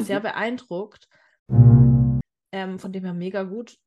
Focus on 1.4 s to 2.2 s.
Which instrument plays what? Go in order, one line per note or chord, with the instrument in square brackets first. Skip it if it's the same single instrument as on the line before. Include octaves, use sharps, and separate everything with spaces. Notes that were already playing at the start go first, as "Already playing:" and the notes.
[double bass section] C2 A#2